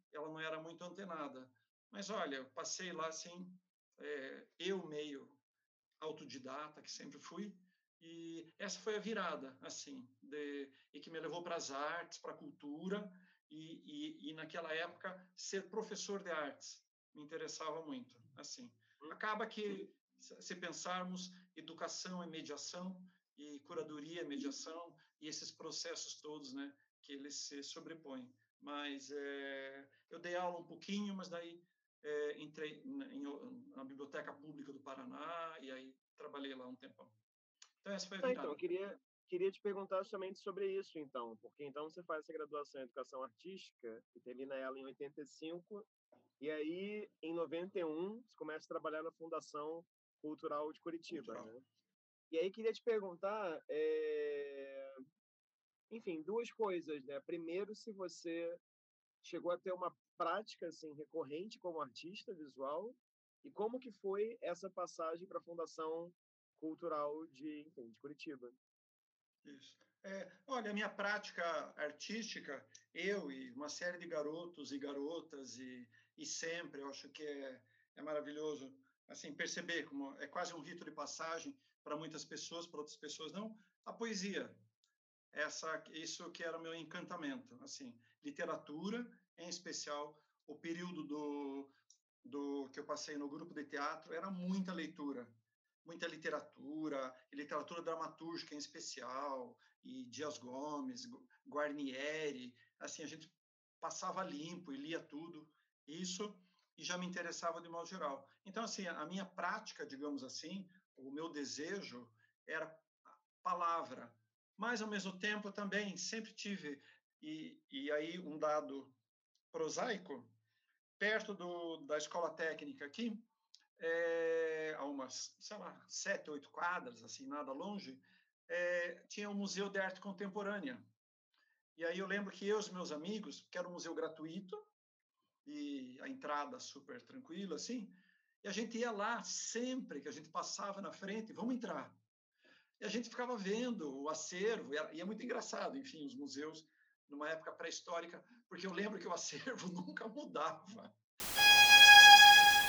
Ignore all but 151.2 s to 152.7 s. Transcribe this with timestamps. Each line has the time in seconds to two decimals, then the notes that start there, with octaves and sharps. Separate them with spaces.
151.38 G#5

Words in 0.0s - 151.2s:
ela não era muito antenada. Mas olha, passei lá assim, é, eu meio autodidata que sempre fui e essa foi a virada assim de, e que me levou para as artes para a cultura e, e, e, naquela época ser professor de artes me interessava muito assim hum. acaba que se pensarmos educação e mediação e curadoria e mediação e esses processos todos né que eles se sobrepõem mas é, eu dei aula um pouquinho mas daí é, entrei na, em, na Biblioteca Pública do Paraná e aí trabalhei lá um tempão. Então, essa foi a ah, Então, queria, queria te perguntar justamente sobre isso, então, porque então você faz essa graduação em Educação Artística e termina ela em 85, e aí, em 91, você começa a trabalhar na Fundação Cultural de Curitiba, Cultural. né? E aí, queria te perguntar, é... enfim, duas coisas, né? Primeiro, se você chegou a ter uma prática assim recorrente como artista visual e como que foi essa passagem para a Fundação Cultural de, enfim, de Curitiba? Isso. É, olha, a minha prática artística, eu e uma série de garotos e garotas e, e sempre, eu acho que é, é maravilhoso assim perceber como é quase um rito de passagem para muitas pessoas, para outras pessoas não, a poesia. Essa, isso que era o meu encantamento, assim, literatura em especial, o período do, do que eu passei no grupo de teatro era muita leitura, muita literatura, literatura dramatúrgica em especial, e Dias Gomes, Guarnieri, assim, a gente passava limpo e lia tudo, isso, e já me interessava de modo geral. Então, assim, a minha prática, digamos assim, o meu desejo era palavra, mas ao mesmo tempo também sempre tive e, e aí um dado prosaico perto do, da escola técnica aqui é, a umas sei lá sete oito quadras assim nada longe é, tinha o um museu de arte contemporânea e aí eu lembro que eu e os meus amigos que era um museu gratuito e a entrada super tranquila assim e a gente ia lá sempre que a gente passava na frente vamos entrar. E a gente ficava vendo o acervo, e é muito engraçado, enfim, os museus numa época pré-histórica, porque eu lembro que o acervo nunca mudava,